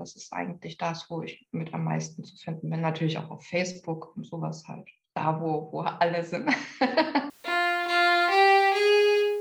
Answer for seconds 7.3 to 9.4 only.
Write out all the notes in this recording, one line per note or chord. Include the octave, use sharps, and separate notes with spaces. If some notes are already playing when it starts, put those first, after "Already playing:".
F4
F4
G4
G#4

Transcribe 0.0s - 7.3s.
Das ist eigentlich das, wo ich mit am meisten zu finden bin. Natürlich auch auf Facebook und sowas halt. Da, wo, wo alle sind.